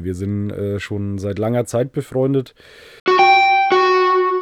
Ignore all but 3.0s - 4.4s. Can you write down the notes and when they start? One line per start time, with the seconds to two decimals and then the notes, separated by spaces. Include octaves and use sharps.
3.08 F#4
3.19 G5
3.72 F#4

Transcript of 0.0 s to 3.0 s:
wir sind äh, schon seit langer Zeit befreundet.